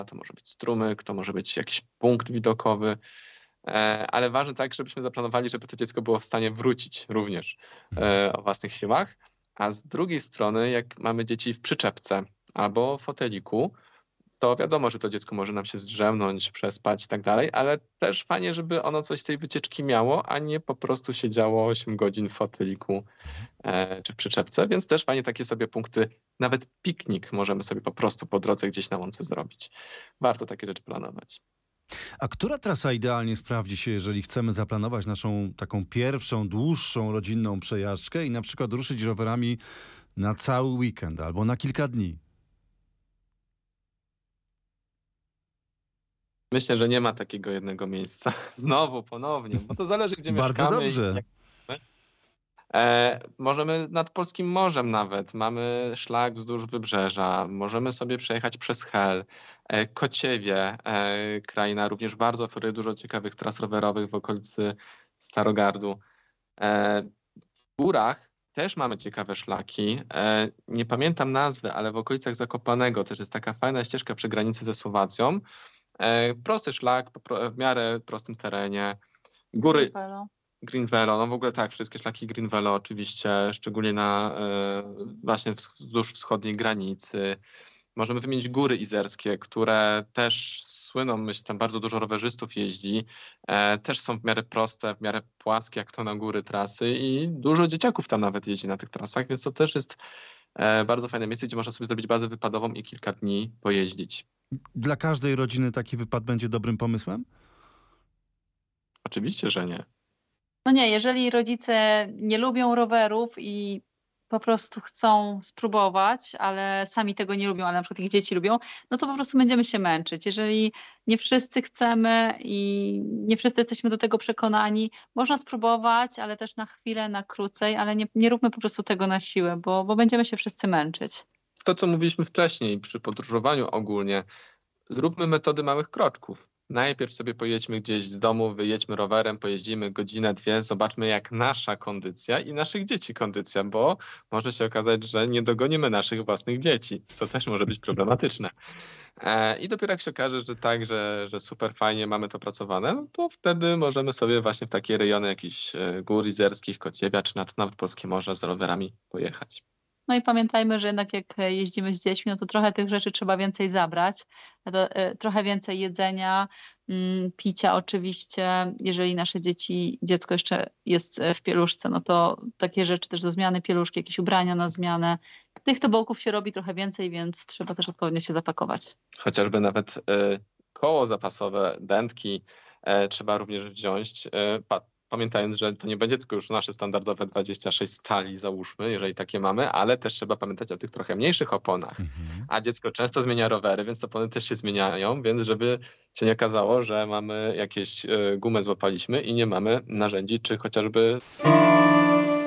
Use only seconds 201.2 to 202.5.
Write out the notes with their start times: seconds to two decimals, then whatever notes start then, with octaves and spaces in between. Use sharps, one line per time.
201.44 D#3 F3 D4 E4